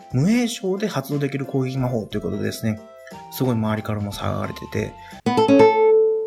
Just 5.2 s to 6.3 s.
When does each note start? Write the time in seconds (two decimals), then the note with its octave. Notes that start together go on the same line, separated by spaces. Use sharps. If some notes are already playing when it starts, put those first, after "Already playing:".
5.26 B3
5.37 A4
5.48 C#4
5.59 A4